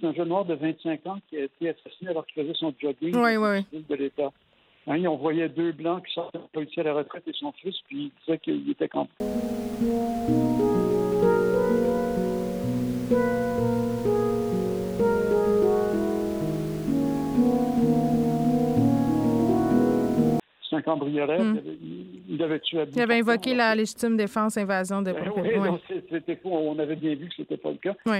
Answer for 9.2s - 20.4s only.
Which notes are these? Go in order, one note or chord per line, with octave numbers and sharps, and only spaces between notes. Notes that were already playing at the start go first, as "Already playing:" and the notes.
Already playing: G#3 B3
A#3
A#3
B2 D#4
G#4
F#3
G#4
G#4
F#3 A#4
B4
A#3
B4
F#3
B2
A#3 B4
A#2 A#4
A#3 G#4
F#3
G#3 A#4
G#4
G#3
F#4
G#3 E4
D#3
A#3 C#4
A#3 B3
A#3
D#3 B3
A#3
D#3
B3
A#2 C#4
D#4
A#3
E4
F#4
E4
G#3 B3
D#3 A#3